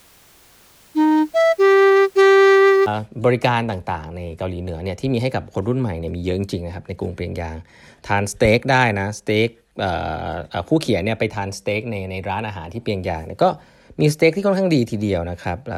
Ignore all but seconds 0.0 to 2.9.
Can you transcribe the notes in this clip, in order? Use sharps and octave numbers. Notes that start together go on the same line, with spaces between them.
D#4
E5
G4
G4